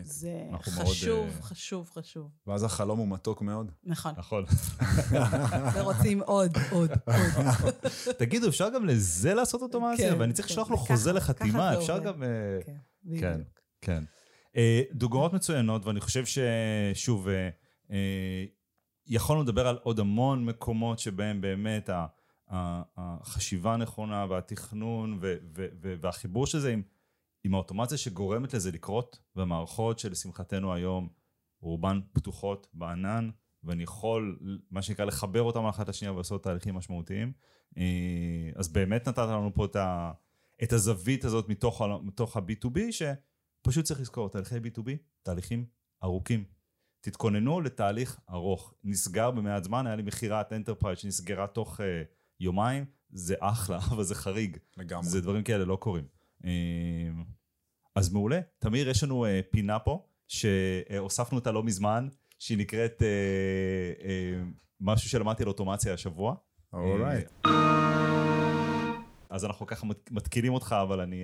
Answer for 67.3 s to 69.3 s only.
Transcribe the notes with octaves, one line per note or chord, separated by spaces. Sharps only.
G2 D#3 A3 A#3 D#4 D#6